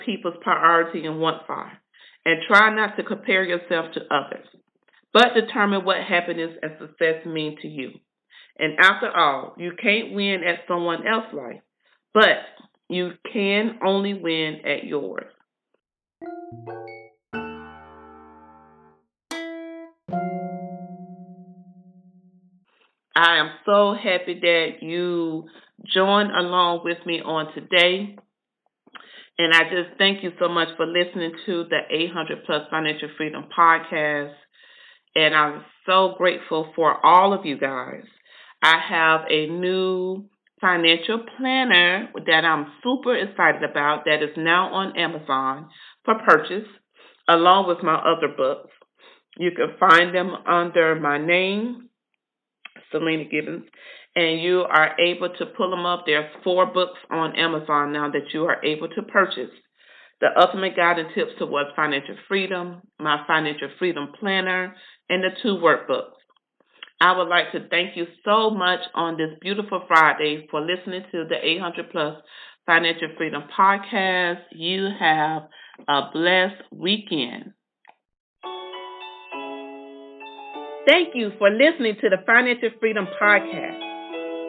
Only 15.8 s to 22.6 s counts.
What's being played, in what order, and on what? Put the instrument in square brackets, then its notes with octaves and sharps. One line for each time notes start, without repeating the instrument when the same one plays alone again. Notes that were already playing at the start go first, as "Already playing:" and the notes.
[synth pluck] E4 F4 F5
A#2
F4 A4 A#4 C#5 F#5 G5
C#7
[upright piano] D#2 A4 F#6 E7
[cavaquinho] E4
[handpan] F3 F#3 F5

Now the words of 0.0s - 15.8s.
people's priority and wants are, and try not to compare yourself to others, but determine what happiness and success mean to you. And after all, you can't win at someone else's life, but you can only win at yours.